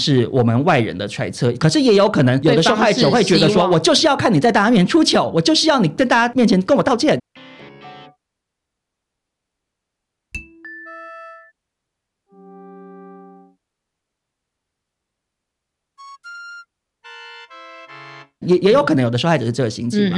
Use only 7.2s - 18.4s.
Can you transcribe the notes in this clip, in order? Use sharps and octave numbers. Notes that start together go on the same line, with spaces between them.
E3 C4 D4
C#2 D3 C#5
C4 A4 F#5 D6
E4 E7
A6
E5
F#3 C#4 G4
C#6
F6
A#4 A5 C6 F#6
E4 C5 E5
C#3 E4 A4 C6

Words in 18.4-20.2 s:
也也有可能有的受害者是这个心情嘛。